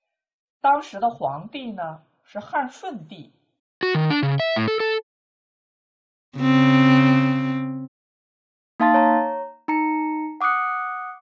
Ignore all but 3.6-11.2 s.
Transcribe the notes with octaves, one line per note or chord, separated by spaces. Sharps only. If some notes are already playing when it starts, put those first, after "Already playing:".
F#4
D#3
D4
C#3
E5
A2
A4
A4
C#3 C4
A#3 D#4 F5 A5 C6 A6
C#5 A#5
D#4 A#5 C#7
F#5 D6 D#6 F#6 C#7